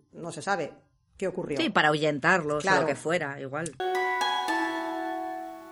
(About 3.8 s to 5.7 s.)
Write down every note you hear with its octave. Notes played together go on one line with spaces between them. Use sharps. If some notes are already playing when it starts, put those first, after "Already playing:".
Already playing: F#4 C#5
B5
G#5
E4 A5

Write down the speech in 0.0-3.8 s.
no se sabe qué ocurrió. Sí, para ahuyentarlos o lo que fuera, igual.